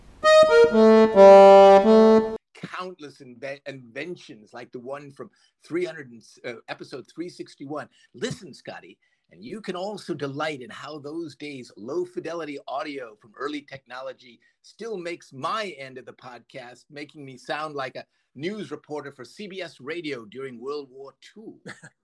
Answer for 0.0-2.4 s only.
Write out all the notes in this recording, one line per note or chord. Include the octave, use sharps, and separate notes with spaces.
D#5
A#4
A3
G3
A3